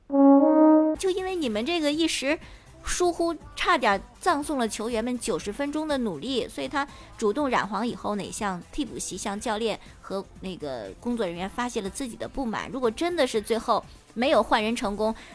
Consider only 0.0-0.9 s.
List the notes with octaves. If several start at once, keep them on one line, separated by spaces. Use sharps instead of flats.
C#4
D#4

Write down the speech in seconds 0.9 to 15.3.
就因为你们这个一时疏忽，差点葬送了球员们九十分钟的努力，所以他主动染黄以后呢，向替补席、向教练和那个工作人员发泄了自己的不满。如果真的是最后没有换人成功，